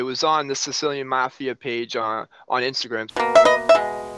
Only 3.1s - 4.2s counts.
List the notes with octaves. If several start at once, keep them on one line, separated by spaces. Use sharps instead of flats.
B2 A#3
E5
B4 D#5
E5
B2 G#3